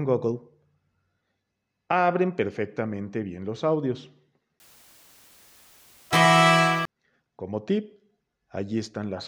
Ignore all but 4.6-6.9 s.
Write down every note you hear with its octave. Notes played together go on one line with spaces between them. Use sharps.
E3 E4 F#4 C5 D#5 E5 D6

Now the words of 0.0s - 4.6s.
Google, abren perfectamente bien los audios.